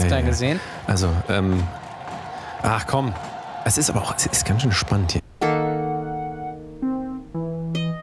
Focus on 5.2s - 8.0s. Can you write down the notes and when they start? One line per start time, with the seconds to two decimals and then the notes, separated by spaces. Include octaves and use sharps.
5.41 D#3 A#3 A4 F#5
6.82 C4
7.34 E3
7.75 D#5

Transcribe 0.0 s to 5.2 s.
ganz klar gesehen. Also, ähm, ach komm. Es ist aber auch, es ist ganz schön spannend hier.